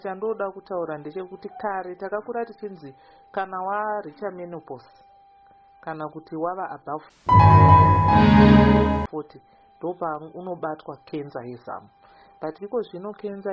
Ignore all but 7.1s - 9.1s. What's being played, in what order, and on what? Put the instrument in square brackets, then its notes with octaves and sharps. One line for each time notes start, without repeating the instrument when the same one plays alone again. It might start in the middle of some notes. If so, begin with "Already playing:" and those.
[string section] G#1 F#2 D#3 [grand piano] B5
[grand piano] G#5
B5
B5
[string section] D#2 C#3 G#3 D#4 G#4 [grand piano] G#5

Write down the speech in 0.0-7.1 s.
chandoda kutaura ndechekuti kare takakura tichinzi kana waricha menopos kana kuti wava above